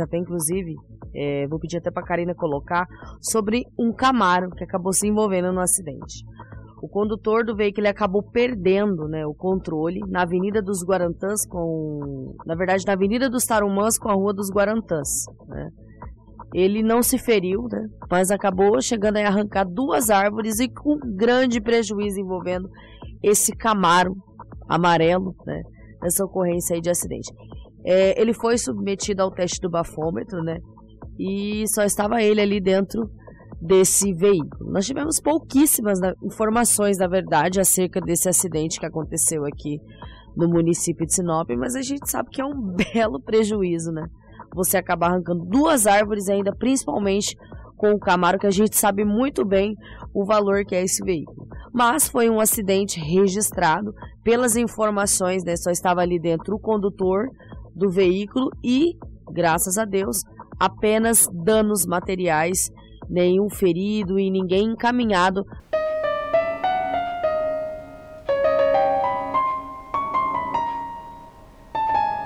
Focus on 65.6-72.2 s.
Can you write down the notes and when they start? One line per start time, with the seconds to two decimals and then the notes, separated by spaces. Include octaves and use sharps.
65.73 D#5
66.03 D5
66.33 E5
66.64 F#5
66.94 F5
67.23 D#5
68.29 C#5
68.44 D#5
68.59 C#5
68.74 G5
69.04 B5
69.34 C6
69.94 C#6
70.14 C6
70.34 B5
70.54 A#5
71.75 A5
71.89 A5
71.94 G#5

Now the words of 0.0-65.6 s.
até inclusive, é, vou pedir até pra Karina colocar, sobre um Camaro que acabou se envolvendo no acidente. O condutor do veículo acabou perdendo né, o controle na Avenida dos Guarantãs com. Na verdade, na Avenida dos Tarumãs com a Rua dos Guarantãs. Né. Ele não se feriu, né, mas acabou chegando a arrancar duas árvores e com grande prejuízo envolvendo esse Camaro amarelo, né, nessa ocorrência de acidente. É, ele foi submetido ao teste do bafômetro, né, e só estava ele ali dentro desse veículo. Nós tivemos pouquíssimas informações, na verdade, acerca desse acidente que aconteceu aqui no município de Sinop, mas a gente sabe que é um belo prejuízo, né? Você acabar arrancando duas árvores ainda, principalmente com o Camaro, que a gente sabe muito bem o valor que é esse veículo. Mas foi um acidente registrado pelas informações, né? Só estava ali dentro o condutor do veículo e, graças a Deus, apenas danos materiais nenhum ferido e ninguém encaminhado